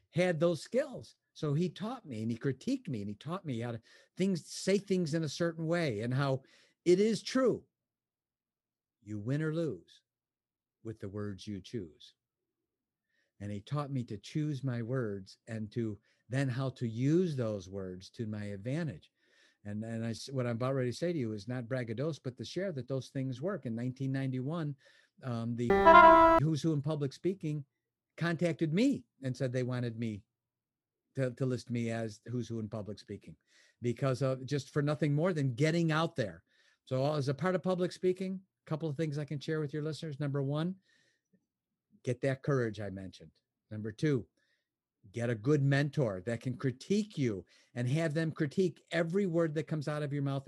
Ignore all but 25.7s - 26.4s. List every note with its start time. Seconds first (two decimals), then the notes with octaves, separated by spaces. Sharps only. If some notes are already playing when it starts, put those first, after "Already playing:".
Already playing: G3
25.86 E4
25.94 F4
26.03 E4